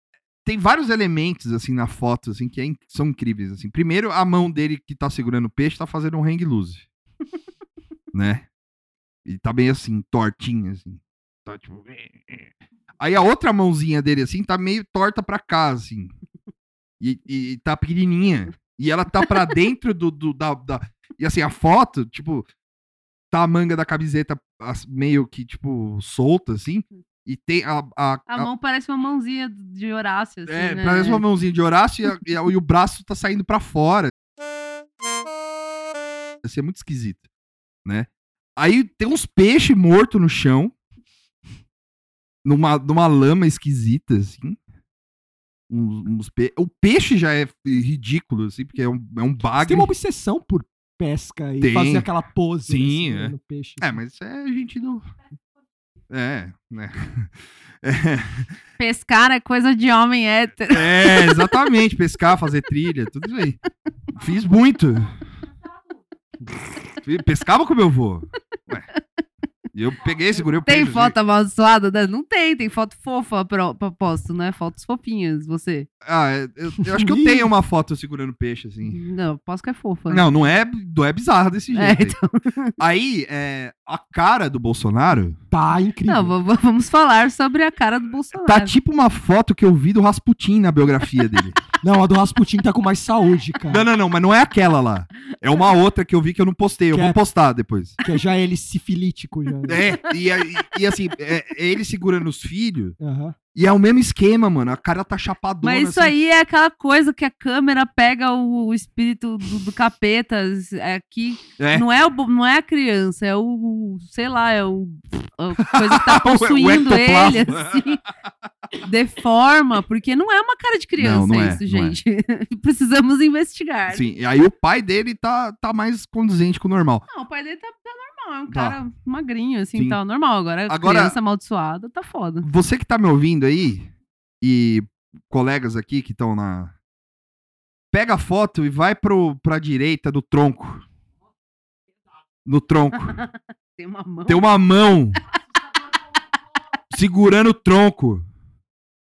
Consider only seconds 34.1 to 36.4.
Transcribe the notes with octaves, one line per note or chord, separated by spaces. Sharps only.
D4
A#3 C6
D#4
D4